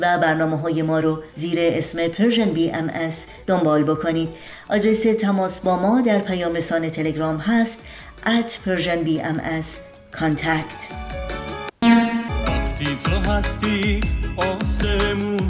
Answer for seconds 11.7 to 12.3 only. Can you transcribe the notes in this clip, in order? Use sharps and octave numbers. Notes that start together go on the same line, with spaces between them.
A#3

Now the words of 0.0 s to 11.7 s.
و برنامه های ما رو زیر اسم Persian BMS دنبال بکنید. آدرس تماس با ما در پیام رسانه تلگرام هست at Persian BMS contact.